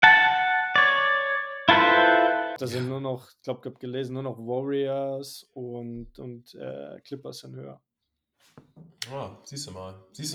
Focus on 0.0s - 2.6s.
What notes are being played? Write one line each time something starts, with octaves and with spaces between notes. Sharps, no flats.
F#5 A5
C#5 D5
E4 F4 A4 B4 C5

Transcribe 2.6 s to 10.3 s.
da sind ja. nur noch, ich glaube, ich habe gelesen, nur noch Warriors und, und äh, Clippers sind höher. Ah, siehst du mal. Siehst